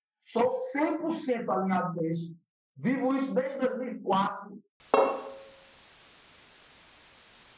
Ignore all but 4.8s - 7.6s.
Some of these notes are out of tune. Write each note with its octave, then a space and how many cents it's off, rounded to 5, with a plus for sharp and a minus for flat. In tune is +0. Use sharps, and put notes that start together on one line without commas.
C#5 -40